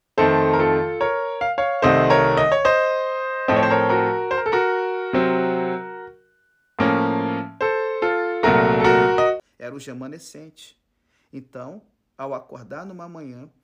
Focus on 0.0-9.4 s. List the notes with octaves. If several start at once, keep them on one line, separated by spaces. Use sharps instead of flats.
F2 D#3 A3 A4 C5
A#4
F4 A4
A#4 C#5
F5
C#5 F5
C2 C3 D#3 A3 C5 D#5
A#4 C#5
D#5
C#5
C5 D#5
A2 F3 C4 D#5
C#5
C5
A#4 C#5
F#4 A#4
C5
A#4
A4
F#4 A#4
C3 F#3 C4
A2 F3 A#3 C#4
A4 C5
F4 A4
C2 A#2 F#3 A3 F#4 A#4
A4
F#4 A#4
D#5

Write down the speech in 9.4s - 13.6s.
Era o remanescente. Então, ao acordar numa manhã,